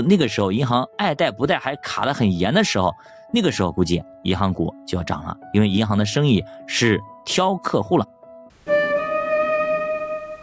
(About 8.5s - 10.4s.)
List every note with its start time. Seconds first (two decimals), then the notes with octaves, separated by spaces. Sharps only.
8.68 D5
9.00 D#5